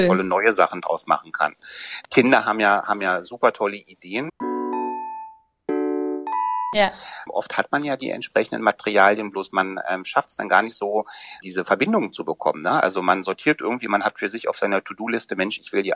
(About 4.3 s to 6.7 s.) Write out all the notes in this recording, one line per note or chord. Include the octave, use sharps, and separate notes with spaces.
B3 D4 F#4 A4 B5
A5
D4 F#4 A4
A5
B5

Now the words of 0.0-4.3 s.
da tolle neue Sachen draus machen kann. Kinder haben ja, haben ja super tolle Ideen.